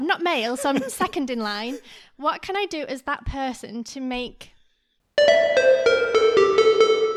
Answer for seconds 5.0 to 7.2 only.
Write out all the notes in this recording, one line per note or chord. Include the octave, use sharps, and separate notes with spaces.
D5
E5
C5
A#4
A4
G4
A4
A4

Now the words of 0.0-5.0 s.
I'm not male, so I'm second in line. What can I do as that person to make